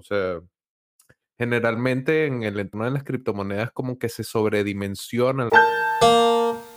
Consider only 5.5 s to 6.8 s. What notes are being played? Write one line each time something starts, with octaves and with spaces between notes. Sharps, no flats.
A#4 A5 G6
A#3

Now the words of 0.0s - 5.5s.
o sea, generalmente en el entorno de las criptomonedas como que se sobredimensionan